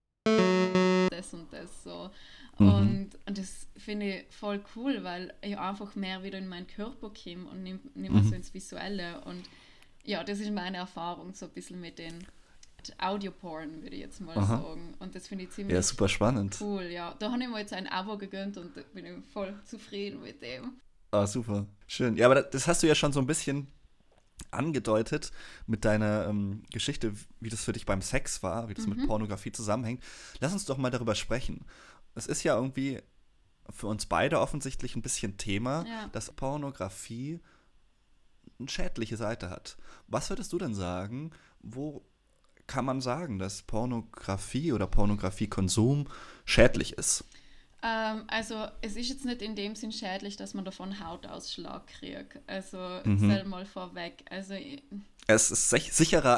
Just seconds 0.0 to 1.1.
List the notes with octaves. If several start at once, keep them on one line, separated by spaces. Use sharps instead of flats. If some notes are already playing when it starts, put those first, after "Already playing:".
A3
F#3
F#3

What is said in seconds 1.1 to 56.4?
das und das so. Mhm. Und, und das finde ich voll cool, weil ich einfach mehr wieder in meinen Körper komme und nicht, nicht mehr mhm. so ins Visuelle. Und ja, das ist meine Erfahrung so ein bisschen mit den Audio-Porn, würde ich jetzt mal Aha. sagen. Und das finde ich ziemlich ja, super spannend. cool. Ja, da habe ich mir jetzt ein Abo gegönnt und bin ich voll zufrieden mit dem. Ah, super. Schön. Ja, aber das hast du ja schon so ein bisschen angedeutet mit deiner ähm, Geschichte, wie das für dich beim Sex war, wie das mhm. mit Pornografie zusammenhängt. Lass uns doch mal darüber sprechen. Es ist ja irgendwie für uns beide offensichtlich ein bisschen Thema, ja. dass Pornografie eine schädliche Seite hat. Was würdest du denn sagen, wo kann man sagen, dass Pornografie oder Pornografiekonsum schädlich ist? Ähm, also es ist jetzt nicht in dem Sinn schädlich, dass man davon Hautausschlag kriegt. Also mhm. mal vorweg. Also, es ist sicherer